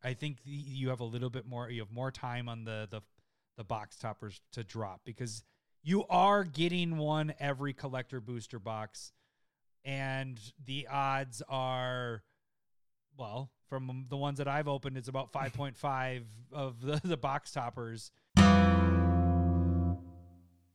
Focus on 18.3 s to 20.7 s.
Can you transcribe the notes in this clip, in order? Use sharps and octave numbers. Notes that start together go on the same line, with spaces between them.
F2 E3 G3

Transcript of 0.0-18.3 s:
I think the, you have a little bit more. You have more time on the the the box toppers to drop because you are getting one every collector booster box, and the odds are, well, from the ones that I've opened, it's about 5.5 of the, the box toppers